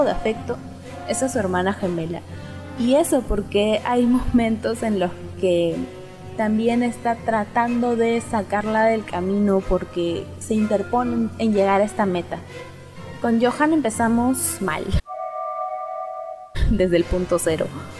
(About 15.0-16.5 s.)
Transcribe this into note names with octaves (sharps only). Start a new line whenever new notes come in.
D#5 E5 F#5 D6